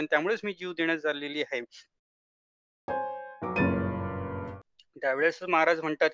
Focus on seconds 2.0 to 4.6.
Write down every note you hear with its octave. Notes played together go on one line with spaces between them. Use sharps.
C5 C#5 G#5
F1 F#3 D6
F#1 G2 A#2 C#4 A6 D#7